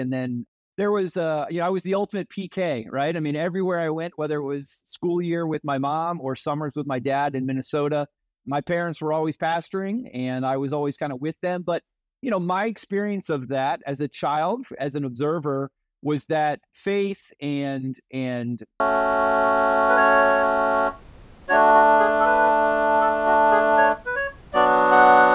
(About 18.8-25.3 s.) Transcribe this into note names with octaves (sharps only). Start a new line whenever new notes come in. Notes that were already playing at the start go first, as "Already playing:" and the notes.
Already playing: A3 C#4 F#4
B4
C#5
A3 D4 F#4 C#5
F#4
G#4
A4
B4
A4
F#4
G#4
C#5
B4
C#5
F#3 B3 D4 F#4 D5
F#5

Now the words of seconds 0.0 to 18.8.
And then there was, uh, you know, I was the ultimate PK, right? I mean, everywhere I went, whether it was school year with my mom or summers with my dad in Minnesota, my parents were always pastoring and I was always kind of with them. But, you know, my experience of that as a child, as an observer, was that faith and, and,